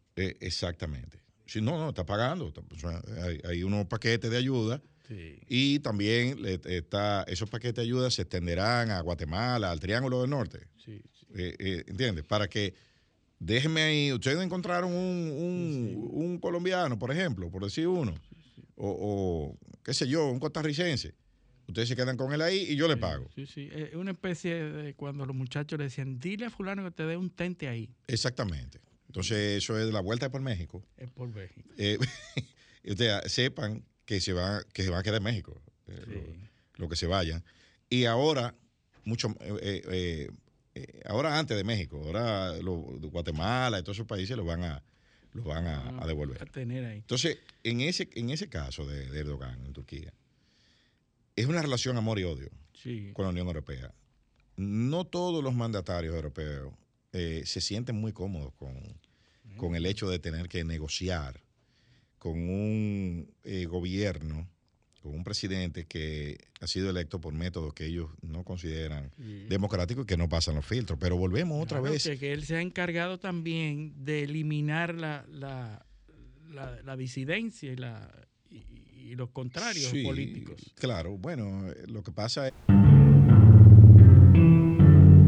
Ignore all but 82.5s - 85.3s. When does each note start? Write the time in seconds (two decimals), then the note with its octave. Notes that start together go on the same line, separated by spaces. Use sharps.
82.69 G2
82.84 C#2 C#3 F#3 A3
83.28 F#2 A2
83.97 F#2 C3
84.34 E3
84.79 F#2 D3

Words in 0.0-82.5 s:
Eh, exactamente. Si no, no, está pagando. hay, hay unos paquetes de ayuda y también está, esos paquetes de ayuda se extenderán a Guatemala, al Triángulo del Norte. Sí, eh, eh, ¿Entiendes? Para que déjenme ahí, ustedes encontraron un, un, colombiano, por ejemplo, por decir uno, o, qué sé yo, un costarricense. Ustedes se quedan con él ahí y yo le pago. Sí, sí. Es una especie de cuando los muchachos le decían, dile a fulano que te dé un tente ahí. Exactamente. Entonces, eso es de la vuelta por México. Es por México. Eh, ustedes sepan que se va, que se va a quedar en México, eh, lo, que se vaya. Y ahora, mucho, eh, eh, ahora antes de México, ahora Guatemala y todos esos países los van a, los van a, devolver. Entonces, en ese, en ese caso de, Erdogan en Turquía, es una relación amor y odio con la Unión Europea. No todos los mandatarios europeos se sienten muy cómodos con, con el hecho de tener que negociar con un eh, gobierno, con un presidente que ha sido electo por métodos que ellos no consideran democráticos y que no pasan los filtros. Pero volvemos otra vez. Que, él se ha encargado también de eliminar la, la, disidencia y, la, y, los contrarios políticos. Claro, bueno, lo que pasa